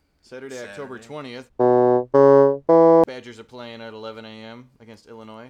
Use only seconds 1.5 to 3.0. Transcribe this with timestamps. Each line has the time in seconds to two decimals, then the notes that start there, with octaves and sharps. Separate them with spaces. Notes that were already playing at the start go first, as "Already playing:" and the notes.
1.60 B2
2.14 C#3
2.69 E3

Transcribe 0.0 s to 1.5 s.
Saturday, October 20th.